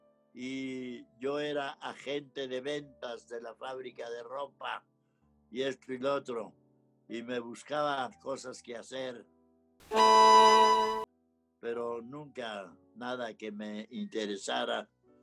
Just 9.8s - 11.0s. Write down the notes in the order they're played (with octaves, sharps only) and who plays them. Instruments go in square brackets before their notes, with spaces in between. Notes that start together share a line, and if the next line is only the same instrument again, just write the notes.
[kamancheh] A3 B5